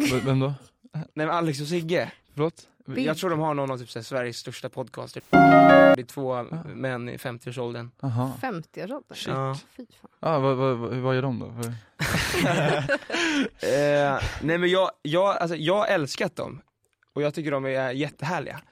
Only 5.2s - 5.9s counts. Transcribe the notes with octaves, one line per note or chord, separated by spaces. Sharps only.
D#3 F#3 C#4 F5
D#5
C#5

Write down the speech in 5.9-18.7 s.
Det är två män i 50-årsåldern. Aha. 50-årsåldern. Ja. Fy fan. Ah, vad, vad, vad, vad gör de då? Eh, nej men jag, jag, alltså, jag har älskat dem. Och jag tycker de är jättehärliga.